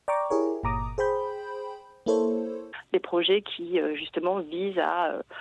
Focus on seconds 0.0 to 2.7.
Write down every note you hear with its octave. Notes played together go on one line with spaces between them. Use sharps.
D5 G5 A#5 C#6 D6
E4 G4 G#4 A#4 C#5
G1 A#2 A#5 D6 D#6
G#4 C5 G5 B5 G6
A#3 E4 A4 C5 C#5